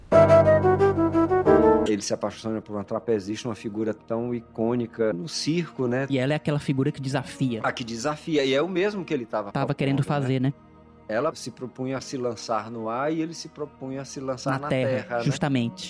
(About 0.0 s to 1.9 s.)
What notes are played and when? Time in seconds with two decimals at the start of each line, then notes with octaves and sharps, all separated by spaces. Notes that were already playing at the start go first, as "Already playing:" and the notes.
0.12 G1 G2 D#3 G3 E5
0.29 E5
0.45 D#5
0.62 F#4
0.79 G4
0.96 E4
1.12 E4
1.29 F#4
1.45 D#2 D#3 A3 E4 G4
1.62 A4